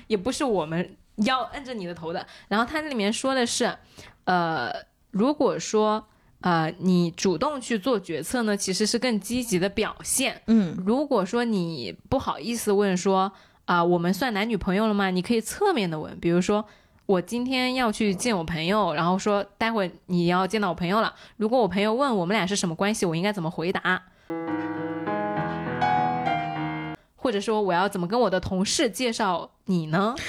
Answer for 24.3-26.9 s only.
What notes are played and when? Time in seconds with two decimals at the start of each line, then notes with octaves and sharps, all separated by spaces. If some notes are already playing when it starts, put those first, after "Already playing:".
Already playing: E3
24.47 G#2
24.77 E3
25.07 G#3
25.37 E2
25.67 B2
25.81 F#5 G#5
25.97 E2
26.26 D#2 F5 G5
26.56 D#2